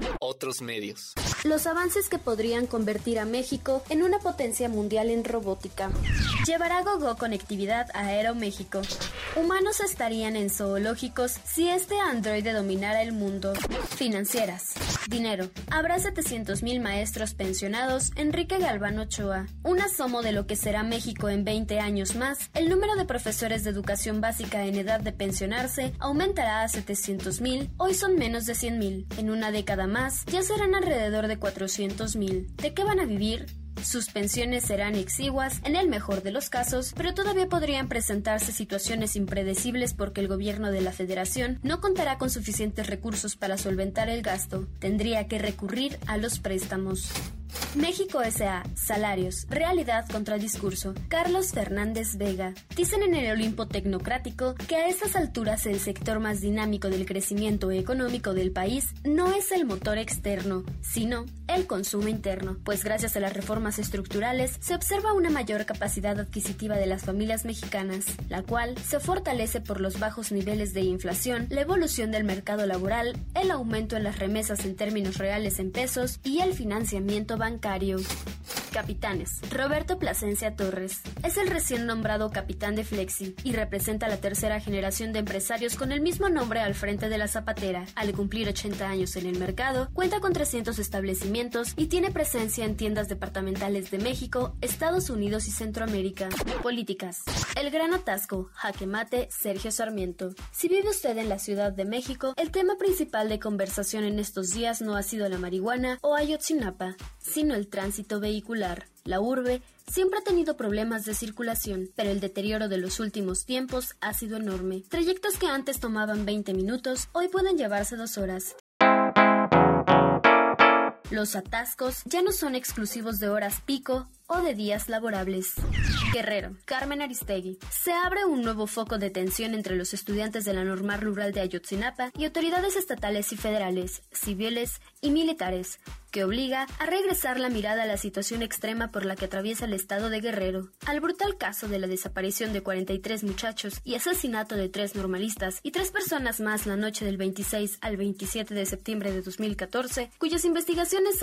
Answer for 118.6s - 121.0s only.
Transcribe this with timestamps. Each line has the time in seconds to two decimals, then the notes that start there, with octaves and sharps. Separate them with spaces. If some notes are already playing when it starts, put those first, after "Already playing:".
118.81 G#3 C4 E4
119.16 G#3 C4 E4
119.52 E2 C#3 F#3
119.88 E2 C#3 F#3
120.24 A#3 C#4 E4 A4 D5
120.59 A#3 C#4 E4 A4 D5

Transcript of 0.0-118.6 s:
Otros medios. Los avances que podrían convertir a México en una potencia mundial en robótica. Llevará GoGo conectividad a Aeroméxico. Humanos estarían en zoológicos si este androide dominara el mundo. Financieras. Dinero. Habrá 700.000 maestros pensionados. Enrique Galván Ochoa. Un asomo de lo que será México en 20 años más. El número de profesores de educación básica en edad de pensionarse aumentará a 700.000. Hoy son menos de 100.000. En una década más ya serán alrededor de 400.000. ¿De qué van a vivir? Sus pensiones serán exiguas en el mejor de los casos, pero todavía podrían presentarse situaciones impredecibles porque el gobierno de la federación no contará con suficientes recursos para solventar el gasto. Tendría que recurrir a los préstamos. México S.A. Salarios. Realidad contra discurso. Carlos Fernández Vega. Dicen en el Olimpo Tecnocrático que a estas alturas el sector más dinámico del crecimiento económico del país no es el motor externo, sino el consumo interno, pues gracias a las reformas estructurales se observa una mayor capacidad adquisitiva de las familias mexicanas, la cual se fortalece por los bajos niveles de inflación, la evolución del mercado laboral, el aumento en las remesas en términos reales en pesos y el financiamiento bancario bancarios. Capitanes. Roberto Plasencia Torres. Es el recién nombrado capitán de Flexi y representa la tercera generación de empresarios con el mismo nombre al frente de la zapatera. Al cumplir 80 años en el mercado, cuenta con 300 establecimientos y tiene presencia en tiendas departamentales de México, Estados Unidos y Centroamérica. Políticas. El gran atasco, jaque mate, Sergio Sarmiento. Si vive usted en la Ciudad de México, el tema principal de conversación en estos días no ha sido la marihuana o Ayotzinapa, sino el tránsito vehicular celular. La urbe siempre ha tenido problemas de circulación, pero el deterioro de los últimos tiempos ha sido enorme. Trayectos que antes tomaban 20 minutos, hoy pueden llevarse dos horas.